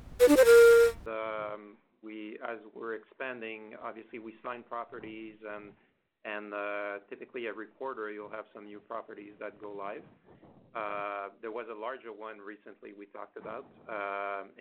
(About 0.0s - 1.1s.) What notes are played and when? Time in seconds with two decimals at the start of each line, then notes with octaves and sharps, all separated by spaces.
0.20 B4
0.28 D4
0.37 C5
0.45 A#4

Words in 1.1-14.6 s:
um, we, as we're expanding, obviously we sign properties and and uh, typically every quarter you'll have some new properties that go live. Uh, there was a larger one recently we talked about uh,